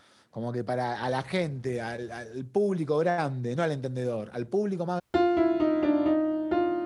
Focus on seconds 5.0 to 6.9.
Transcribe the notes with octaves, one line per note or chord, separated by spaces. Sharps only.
F4
E4
D#4
D4
D#4
F4